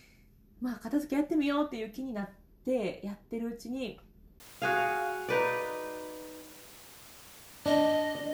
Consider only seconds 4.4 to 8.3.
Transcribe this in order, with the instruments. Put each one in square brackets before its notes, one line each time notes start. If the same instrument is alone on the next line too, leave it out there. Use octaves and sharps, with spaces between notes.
[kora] F#4 G#4 F5
D#4 B4 D5
[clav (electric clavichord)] D4 [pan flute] D#5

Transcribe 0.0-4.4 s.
まあ、片付けやってみようっていう気になってやってるうちに、